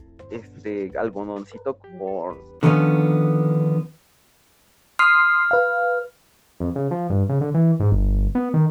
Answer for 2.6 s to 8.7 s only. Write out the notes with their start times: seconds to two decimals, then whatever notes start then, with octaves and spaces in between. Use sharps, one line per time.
2.63 D3 D#3 F3 B3 C#4
4.99 C6 D#6 F6 C7
5.51 B4 F5
6.60 F2
6.76 C#3
6.91 F3
7.10 G2
7.29 C#3
7.41 D3
7.54 E3
7.80 G#2
7.92 G1
8.35 B3
8.54 D#3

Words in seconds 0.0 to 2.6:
Este, algodoncito con.